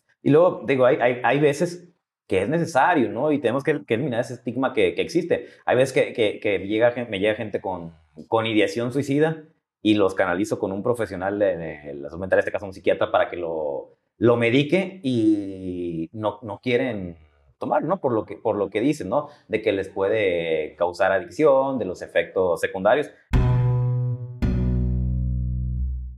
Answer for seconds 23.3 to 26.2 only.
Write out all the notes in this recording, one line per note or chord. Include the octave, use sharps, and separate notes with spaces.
B2
B1